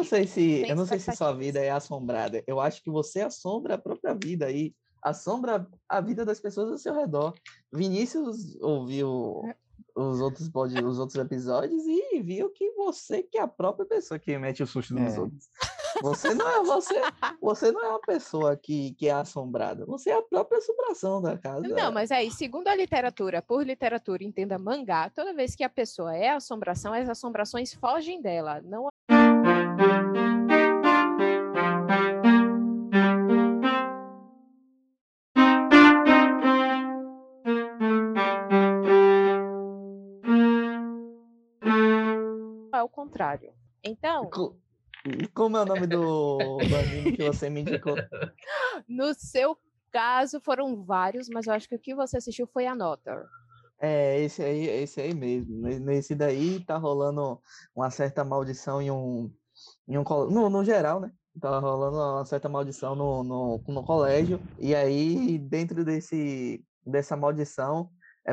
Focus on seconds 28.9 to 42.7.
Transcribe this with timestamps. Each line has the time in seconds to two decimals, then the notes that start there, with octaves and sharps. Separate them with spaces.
29.10 A#3 D4
29.45 F3
29.80 G3
30.15 A#3
30.49 D#4 G4
30.84 D4 F4
31.19 G3
31.54 F3
31.89 G3
32.23 A#3
32.93 G3
33.28 A#3
33.63 C4
35.37 C4 D#4
35.72 D4 F4
36.06 C4 D#4
36.42 C4
37.46 A#3
37.81 A3
38.16 G3
38.51 G3
38.86 G3
40.25 A#3
41.64 A3